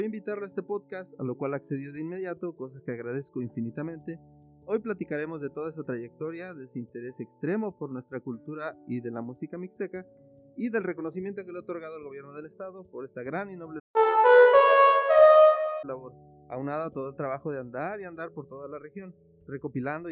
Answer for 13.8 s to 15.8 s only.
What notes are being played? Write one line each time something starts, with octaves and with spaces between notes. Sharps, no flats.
A4
B4
C#5
D#5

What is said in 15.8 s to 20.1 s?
labor, aunado a todo el trabajo de andar y andar por toda la región, recopilando